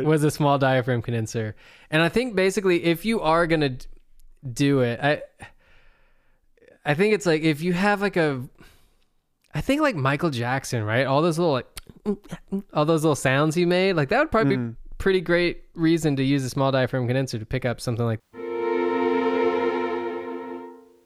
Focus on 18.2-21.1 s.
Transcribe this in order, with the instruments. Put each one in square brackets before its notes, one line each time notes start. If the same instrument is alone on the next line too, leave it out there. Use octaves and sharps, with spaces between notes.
[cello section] C4 F4 A4 A#4